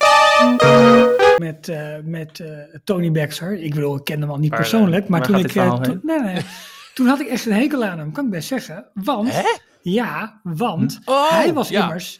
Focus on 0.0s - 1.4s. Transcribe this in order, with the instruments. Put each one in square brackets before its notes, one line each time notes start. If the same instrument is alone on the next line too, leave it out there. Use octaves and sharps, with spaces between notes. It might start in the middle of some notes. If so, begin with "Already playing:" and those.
[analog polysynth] D5 D#5 A5 [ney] G#5
[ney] B3
[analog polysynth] C#3 A#3 D#5 [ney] B4
[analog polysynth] G4 G#4 [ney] B4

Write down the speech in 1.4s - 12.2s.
met, uh, met uh, Tony Baxter. Ik bedoel, ik kende hem al niet waar, persoonlijk. Maar toen ik. To, nee, nee, toen had ik echt een hekel aan hem, kan ik best zeggen. Want. Hè? Ja, want oh, hij, was ja. immers,